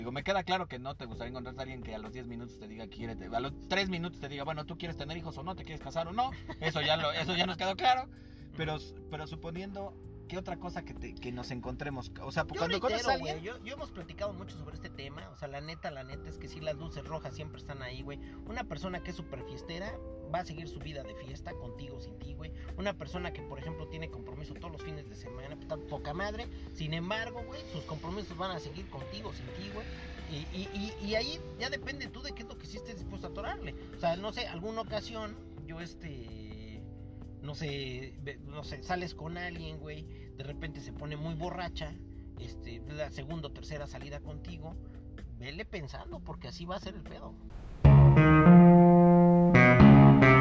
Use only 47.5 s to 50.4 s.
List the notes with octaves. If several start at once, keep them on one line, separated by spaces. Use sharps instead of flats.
C#2
D#3
F3
B2
C#2
C3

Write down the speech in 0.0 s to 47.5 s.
Digo, me queda claro que no te gustaría encontrarte a alguien que a los 10 minutos te diga que quiere, te- a los 3 minutos te diga, bueno, tú quieres tener hijos o no, te quieres casar o no, eso ya, lo, eso ya nos quedó claro, pero, pero suponiendo ¿qué otra cosa que, te- que nos encontremos? O sea, Yo cuando conoces a alguien... yo, yo hemos platicado mucho sobre este tema. O sea, la neta, la neta es que sí, las luces rojas siempre están ahí, güey. Una persona que es súper fiestera va a seguir su vida de fiesta contigo, sin ti, güey. Una persona que, por ejemplo, tiene compromiso todos los fines de semana, está poca madre. Sin embargo, güey, sus compromisos van a seguir contigo, sin ti, güey. Y, y, y, y ahí ya depende tú de qué es lo que sí estés dispuesto a atorarle. O sea, no sé, alguna ocasión, yo este. No sé, no sé, sales con alguien, güey. De repente se pone muy borracha. Este, la segunda o tercera salida contigo. Vele pensando, porque así va a ser el pedo.